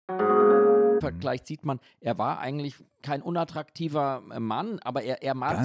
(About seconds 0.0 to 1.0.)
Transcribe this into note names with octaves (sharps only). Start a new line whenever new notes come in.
F#3
G#2
B2
A#3
C#3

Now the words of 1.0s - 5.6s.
vergleicht, sieht man, er war eigentlich kein unattraktiver äh, Mann, aber er, er malt Gar